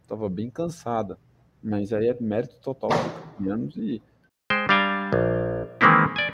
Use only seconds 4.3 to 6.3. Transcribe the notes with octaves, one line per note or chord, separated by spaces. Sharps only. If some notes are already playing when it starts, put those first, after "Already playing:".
G#3 C5 G5
G3 D4 F5 G5 G#5 A#5
A#1
D#3 E3 G#3 A#3 C4 E4
D5 G#5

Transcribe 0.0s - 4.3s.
tava bem cansada, mas aí é mérito total dos ucranianos e